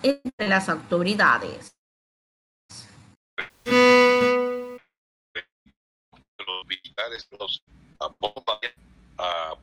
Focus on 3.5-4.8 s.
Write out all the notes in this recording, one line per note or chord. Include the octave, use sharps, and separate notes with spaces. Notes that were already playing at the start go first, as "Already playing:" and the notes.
B3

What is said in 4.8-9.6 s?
Los militares nos bombardean a